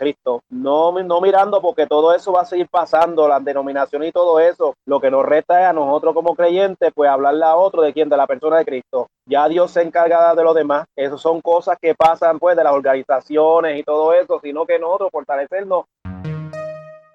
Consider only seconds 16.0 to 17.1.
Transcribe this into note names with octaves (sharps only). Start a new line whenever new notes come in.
F#2
D#3
D#5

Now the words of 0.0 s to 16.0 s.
Cristo, no, no mirando porque todo eso va a seguir pasando, las denominaciones y todo eso, lo que nos resta es a nosotros como creyentes, pues hablarle a otro de quién, de la persona de Cristo. Ya Dios se encarga de lo demás, eso son cosas que pasan pues de las organizaciones y todo eso, sino que nosotros fortalecernos